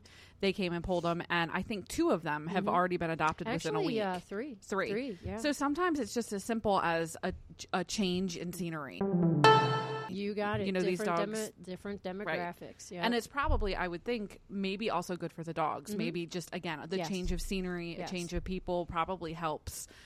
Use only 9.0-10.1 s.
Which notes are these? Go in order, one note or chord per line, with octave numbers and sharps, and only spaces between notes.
G3
F3
E3
D3
C3 A4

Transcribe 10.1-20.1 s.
you got it. You know, these different dogs. demo- different Right. demographics. Yeah, And it's probably, I would think, maybe also good for the dogs. Maybe just, again, the Mm-hmm. Yes. change of scenery, Yes. a change of people probably helps